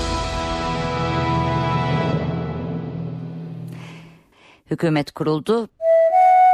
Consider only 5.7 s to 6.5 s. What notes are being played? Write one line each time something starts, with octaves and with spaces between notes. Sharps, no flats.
E5
F#5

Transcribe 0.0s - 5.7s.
Hükümet kuruldu.